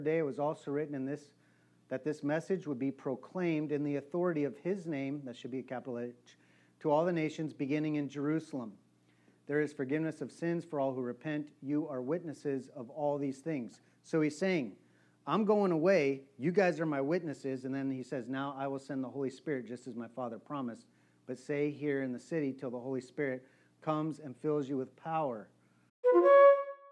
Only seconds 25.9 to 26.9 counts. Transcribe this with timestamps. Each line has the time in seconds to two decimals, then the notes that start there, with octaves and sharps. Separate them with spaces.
26.04 B4
26.13 F4
26.23 C#5